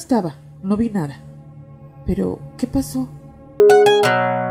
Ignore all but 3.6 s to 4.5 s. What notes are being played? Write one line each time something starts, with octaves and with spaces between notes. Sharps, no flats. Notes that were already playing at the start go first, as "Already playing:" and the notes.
Already playing: C#3 G#3
F#5
G#5
B2 F#3